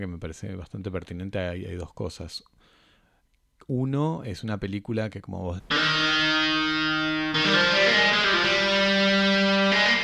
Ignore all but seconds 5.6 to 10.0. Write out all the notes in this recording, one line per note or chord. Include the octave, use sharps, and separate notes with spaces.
D3
D#3
D#3
G3
F3
G3
A#3
G#3
G#3
G3
F3
G3
G#3
A#3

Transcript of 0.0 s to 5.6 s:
que me parece bastante pertinente, hay dos cosas. Uno es una película que, como vos